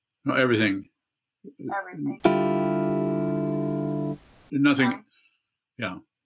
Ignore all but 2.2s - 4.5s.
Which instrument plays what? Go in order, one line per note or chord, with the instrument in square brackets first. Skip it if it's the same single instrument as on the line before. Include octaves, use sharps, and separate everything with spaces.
[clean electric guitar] D3 G3 E4 F4 G4